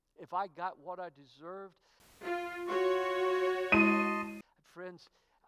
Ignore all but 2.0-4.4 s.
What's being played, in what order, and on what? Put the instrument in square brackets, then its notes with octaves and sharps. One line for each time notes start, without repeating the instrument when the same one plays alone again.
[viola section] F4
[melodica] F4 C#6 [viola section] F#4 C#5
[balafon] G#3 E4 [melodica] D#5 A5 C6 [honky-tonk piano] D#7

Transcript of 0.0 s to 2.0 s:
If I got what I deserved,